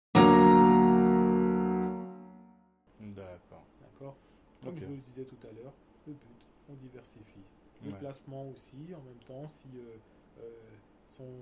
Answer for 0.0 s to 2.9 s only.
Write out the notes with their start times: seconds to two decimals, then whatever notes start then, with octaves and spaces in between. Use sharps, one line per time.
0.15 D2 F#3 A#3 A#5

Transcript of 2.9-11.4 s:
D'accord. D'accord? Comme je vous le disais tout à l'heure, le but, diversifie. Le Ouais. placement aussi, en même temps, si euh, euh, son,